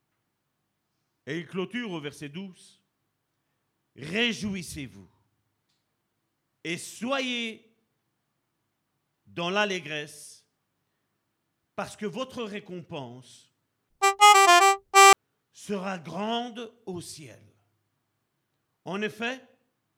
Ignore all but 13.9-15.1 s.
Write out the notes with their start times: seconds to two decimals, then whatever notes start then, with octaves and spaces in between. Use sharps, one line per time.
14.03 G4
14.21 G#4
14.34 G4
14.47 F4
14.60 G4
14.95 G4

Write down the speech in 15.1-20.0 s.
sera grande au ciel. En effet,